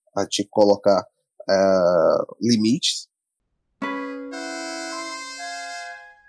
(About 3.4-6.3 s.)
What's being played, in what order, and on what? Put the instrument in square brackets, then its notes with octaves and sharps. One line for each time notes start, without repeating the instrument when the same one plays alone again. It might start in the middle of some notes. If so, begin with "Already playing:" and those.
[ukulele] C#4 B4 [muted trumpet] G#4
[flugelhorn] E4 [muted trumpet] C5 [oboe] F#5
[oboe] C6
[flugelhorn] F5 [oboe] G#5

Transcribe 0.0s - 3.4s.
a te colocar uh, limites,